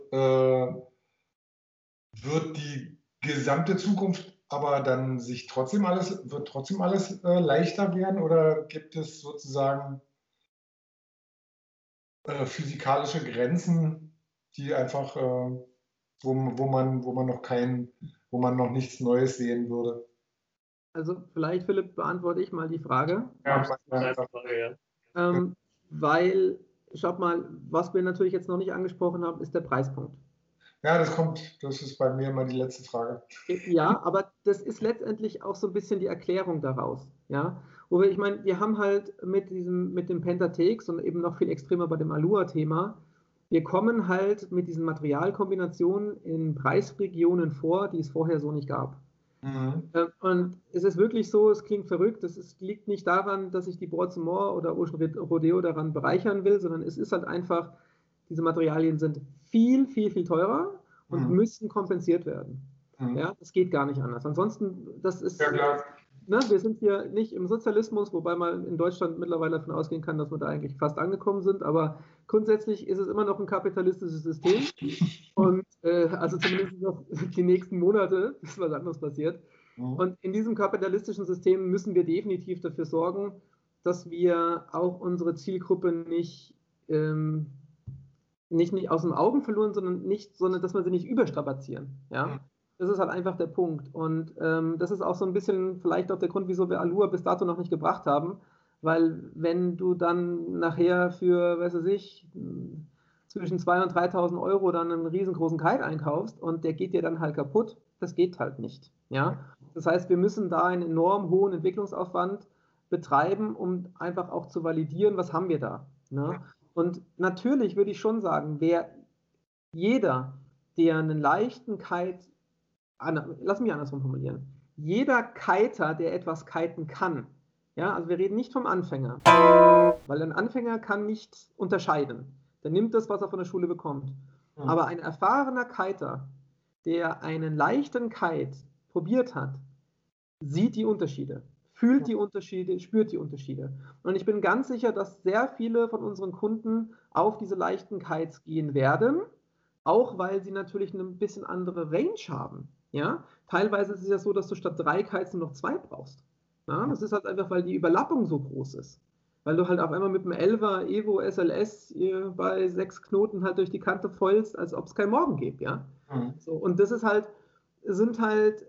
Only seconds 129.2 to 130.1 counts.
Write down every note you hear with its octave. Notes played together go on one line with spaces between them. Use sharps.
F3 E4 B4 D#5